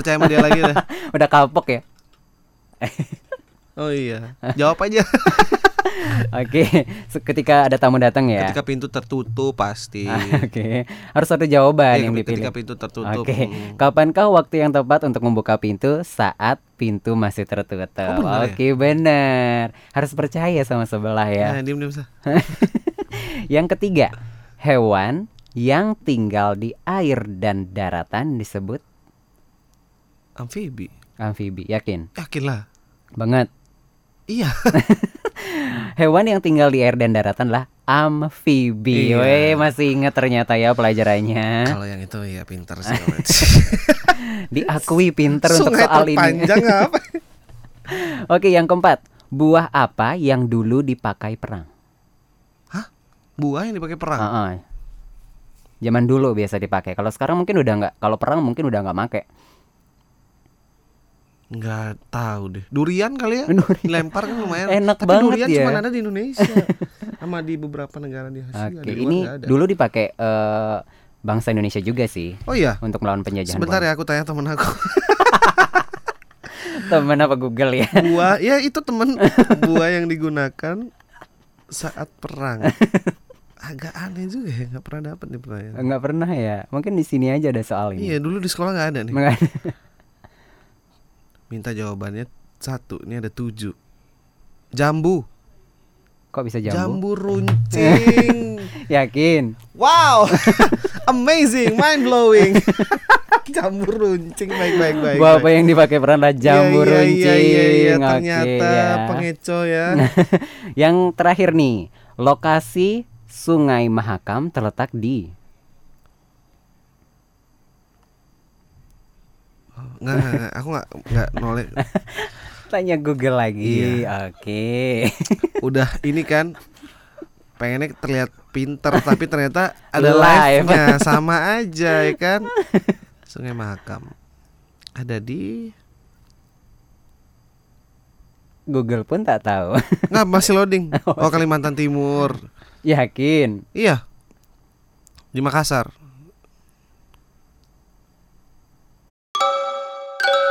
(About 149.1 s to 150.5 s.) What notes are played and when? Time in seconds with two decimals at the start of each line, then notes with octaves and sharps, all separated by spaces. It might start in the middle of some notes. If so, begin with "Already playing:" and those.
149.35 D6
149.40 C#5 G5 E6
150.20 G6
150.23 C#5 G5 F#6
150.33 E6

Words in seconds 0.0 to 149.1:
percaya sama dia lagi dah. Udah kapok ya? Oh iya. Jawab aja. Oke, se- ketika ada tamu datang ya. Ketika pintu tertutup pasti. Oke, harus ada jawaban Iya, yang ketika dipilih. pintu tertutup. Oke, Mm. kapankah waktu yang tepat untuk membuka pintu saat pintu masih tertutup? Oh, ya? Oke, benar. Harus percaya sama sebelah ya. Nah, diem diem yang ketiga, hewan yang tinggal di air dan daratan disebut Amfibi. amfibi. Yakin? Yakin lah. Banget. Iya. Hewan yang tinggal di air dan daratan lah amfibi. Iya. Weh, masih ingat ternyata ya pelajarannya. Kalau yang itu ya pintar sih. Diakui pinter untuk soal ini. terpanjang apa? Oke, yang keempat. Buah apa yang dulu dipakai perang? Buah yang dipakai perang. Heeh. Zaman dulu biasa dipakai. Kalau sekarang mungkin udah nggak. Kalau perang mungkin udah nggak make. Enggak tahu deh. Durian kali ya? Durian. Lempar kan lumayan. Enak Tapi banget durian ya. cuma ada di Indonesia. Sama di beberapa negara di Asia. Oke, ini nggak ada. dulu dipakai eh, bangsa Indonesia juga sih Oh iya. untuk melawan penjajahan. Sebentar ya aku tanya temen aku. Temen apa Google ya? buah ya itu temen buah yang digunakan saat perang agak aneh juga ya nggak pernah dapat nih pertanyaan Nggak pernah ya. Mungkin di sini aja ada soal ini. iya dulu di sekolah nggak ada nih Nggak- minta jawabannya satu ini ada tujuh jambu Kok bisa jambu? jambu runcing Yakin? wow amazing mind blowing jambu runcing baik baik baik apa baik. yang dipakai perang lah Iya, jambu iya, runcing. iya, iya, iya, Oke, ternyata ya. pengeco ya Yang terakhir nih, lokasi Sungai Mahakam terletak di nggak nggak, nggak, aku nggak nggak nolak Tanya Google lagi. Iya. Oke. udah ini kan pengennya terlihat pinter tapi ternyata ada Live. live-nya sama aja ya kan Sungai Mahakam ada di Google pun tak tahu. Nggak masih loading. Oh Kalimantan Timur. Yakin? Iya. Di Makassar.